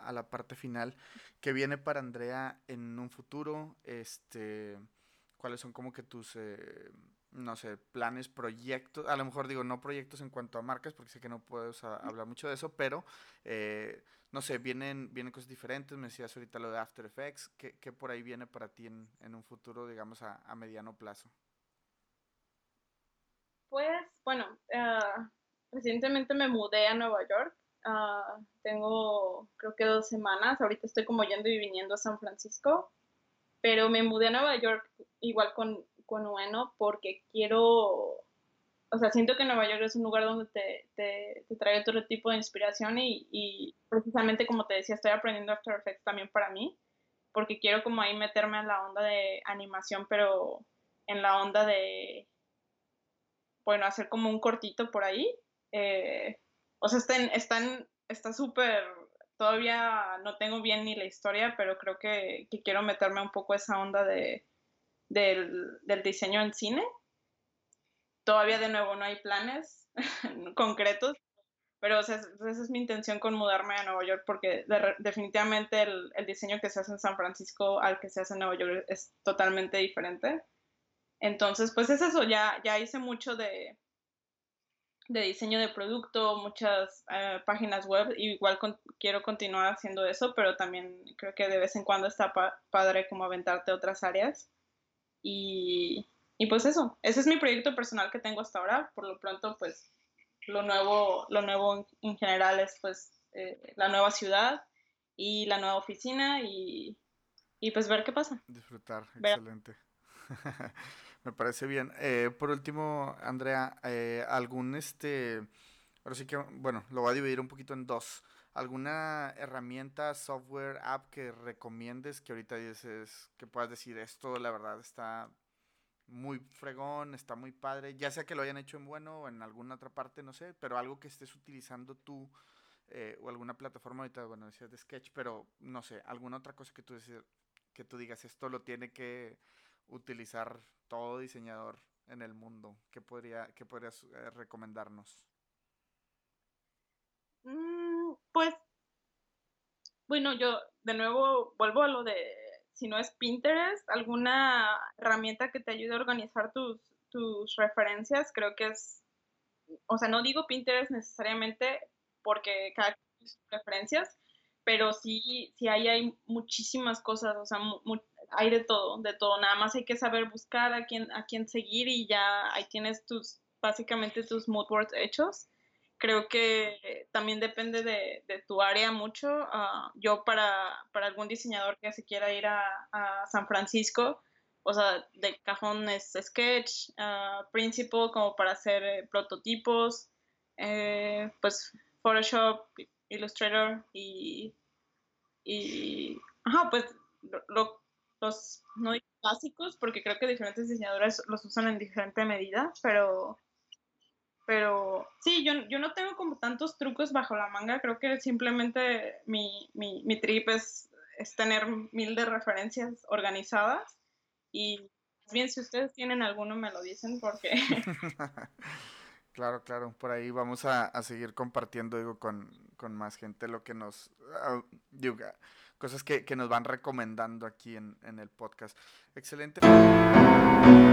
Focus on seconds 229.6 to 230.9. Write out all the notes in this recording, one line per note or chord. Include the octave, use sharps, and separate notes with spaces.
A1 A2 F3 A3 E4
E1 E2 C3 E3
B1 B2 B3